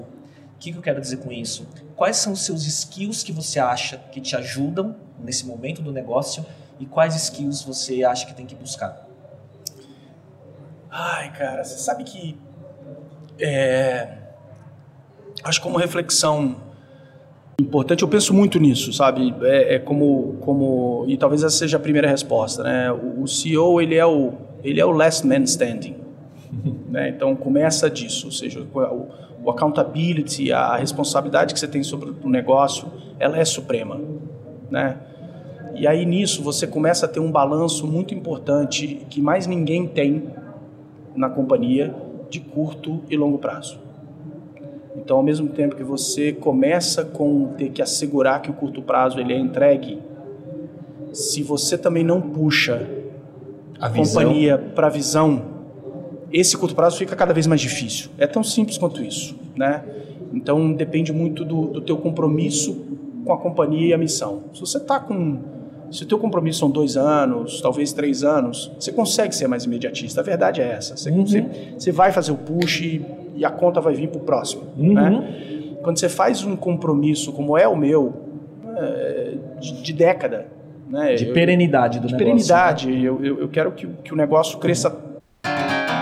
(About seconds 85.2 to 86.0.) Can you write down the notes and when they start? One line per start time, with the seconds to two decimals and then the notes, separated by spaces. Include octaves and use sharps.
85.44 D3 F#3 F4
85.57 C#3 F#3
85.68 C#4 D#4 G5 G#5
85.87 C3 E3 A#3 B3 C#4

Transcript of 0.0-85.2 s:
O que, que eu quero dizer com isso? Quais são os seus skills que você acha que te ajudam nesse momento do negócio e quais skills você acha que tem que buscar? Ai, cara, você sabe que é, acho como reflexão importante, eu penso muito nisso, sabe? É, é, como, como e talvez essa seja a primeira resposta, né? O, o CEO ele é o ele é o last man standing, né? Então começa disso, ou seja, o, o accountability, a responsabilidade que você tem sobre o negócio, ela é suprema, né? E aí nisso você começa a ter um balanço muito importante que mais ninguém tem na companhia de curto e longo prazo. Então, ao mesmo tempo que você começa com ter que assegurar que o curto prazo ele é entregue, se você também não puxa a, a companhia para a visão, esse curto prazo fica cada vez mais difícil. É tão simples quanto isso, né? Então, depende muito do, do teu compromisso com a companhia e a missão. Se você está com se o teu compromisso são dois anos, talvez três anos, você consegue ser mais imediatista. A verdade é essa. Você, uhum. você, você vai fazer o push e, a conta vai vir para o próximo. Uhum. Né? Quando você faz um compromisso como é o meu, é, de, de, década, né? de perenidade do de negócio. De perenidade. Né? Eu, eu, eu, quero que, que o negócio cresça